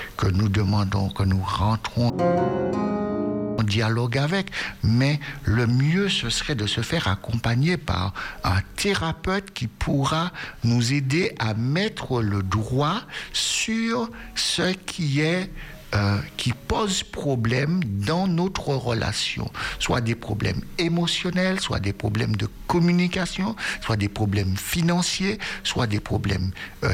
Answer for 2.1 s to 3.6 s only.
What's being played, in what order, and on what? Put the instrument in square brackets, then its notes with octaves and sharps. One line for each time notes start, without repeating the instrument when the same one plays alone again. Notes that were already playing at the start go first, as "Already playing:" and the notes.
Already playing: [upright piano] F1 F2 C#3 F#3
[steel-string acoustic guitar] F3
[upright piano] C2 C3 E3 G#3 C#4 [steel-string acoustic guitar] F#3
[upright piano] C2 C3 F3 [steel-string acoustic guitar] G#3
[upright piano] A#2 F3 A3 D4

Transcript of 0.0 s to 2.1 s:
que nous demandons, que nous rentrons